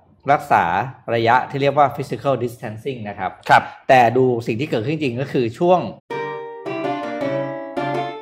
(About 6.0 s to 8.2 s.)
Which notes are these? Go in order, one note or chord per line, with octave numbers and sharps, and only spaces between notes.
D3 G3 G4 A#4
D3 G3 E4 G4
D4 F4
A#3 D4
C#3 G3 C#4 E4
C#3 G3 D4 F4
F4 A4